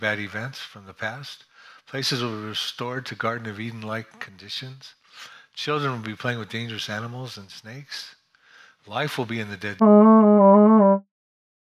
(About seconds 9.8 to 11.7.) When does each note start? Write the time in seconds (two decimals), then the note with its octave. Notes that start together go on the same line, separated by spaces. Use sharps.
9.81 A3
9.85 G#3
10.04 A3
10.22 G#3
10.40 G3
10.54 G#3
10.68 A3
10.81 G3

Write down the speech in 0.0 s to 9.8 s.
bad events from the past. Places will be restored to Garden of Eden like conditions. Children will be playing with dangerous animals and snakes. Life will be in the Dead